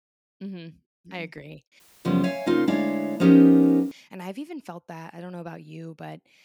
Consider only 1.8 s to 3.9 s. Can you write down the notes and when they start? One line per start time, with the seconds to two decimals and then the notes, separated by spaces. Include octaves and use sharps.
2.05 F#2 C#3 F3 G3 B3
2.24 C#5 E5 F5 G#5
2.46 C#3 A#3 C4 D#4 F4
2.67 D2 G#3 D4 E4 C#5 F5
3.20 F3 B3 C#4 D#4 G4 A#4